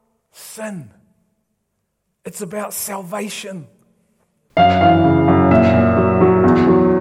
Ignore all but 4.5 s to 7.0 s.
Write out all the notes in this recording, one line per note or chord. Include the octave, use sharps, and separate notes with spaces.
F#2 F5
E3 F5
C#3
F#2
A#2 E5
A#2
F#3
F#3
E2
F#3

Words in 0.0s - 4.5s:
sin, it's about salvation,